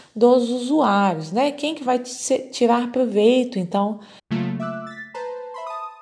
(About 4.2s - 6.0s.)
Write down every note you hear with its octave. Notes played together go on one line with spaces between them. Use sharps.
C#3 F#3 A3 A#3 F4
E5 D6 E6 F#6
A6 B6
B4 C5 A5 A#5
E5 B5 C6
A5 D#6